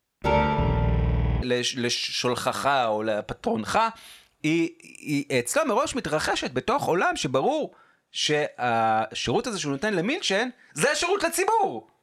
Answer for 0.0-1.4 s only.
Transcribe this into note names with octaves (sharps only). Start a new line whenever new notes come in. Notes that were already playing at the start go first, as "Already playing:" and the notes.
D2 G3 A4 A#4
A#1 D#2